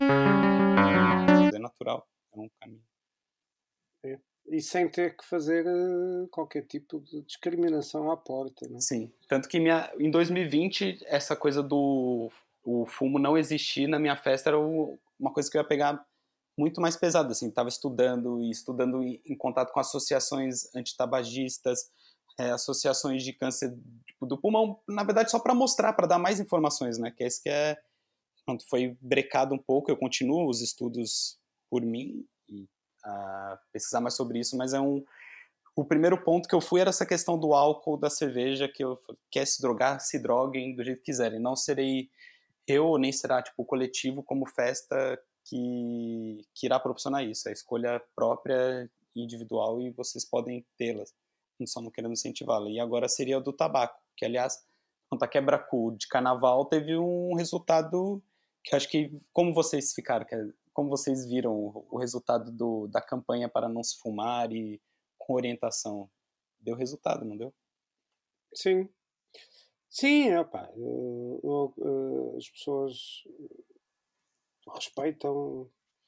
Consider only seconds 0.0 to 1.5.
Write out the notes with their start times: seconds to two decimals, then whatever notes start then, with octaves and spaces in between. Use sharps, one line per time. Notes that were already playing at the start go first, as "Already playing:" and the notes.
Already playing: C#4
0.09 C#3
0.26 G3
0.43 G3
0.59 G3
0.77 G2
0.94 F#3
1.11 F#3
1.28 F#3 D4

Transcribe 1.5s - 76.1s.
é natural, é um caminho. É. E sem ter que fazer uh, qualquer tipo de discriminação à porta, né? Sim, tanto que minha, em 2020 essa coisa do o fumo não existir na minha festa era o, uma coisa que eu ia pegar muito mais pesado, assim, estava estudando e estudando em, em, contato com associações antitabagistas, é, associações de câncer tipo, do pulmão, na verdade só para mostrar, para dar mais informações, né, que é isso que é, pronto, foi brecado um pouco, eu continuo os estudos por mim e a pesquisar mais sobre isso, mas é um, o primeiro ponto que eu fui era essa questão do álcool, da cerveja, que eu quer se drogar, se droguem do jeito que quiserem, não serei eu, nem será, tipo, o coletivo como festa que, que irá proporcionar isso, a escolha própria individual e vocês podem tê-las, só não querendo incentivá-la. E agora seria o do tabaco, que aliás, quanto a quebra-cu de carnaval, teve um resultado que acho que, como vocês ficaram, como vocês viram o, resultado do, da campanha para não se fumar e com orientação, deu resultado, não deu? Sim. Sim, opa, eu, eu, eh, as pessoas respeitam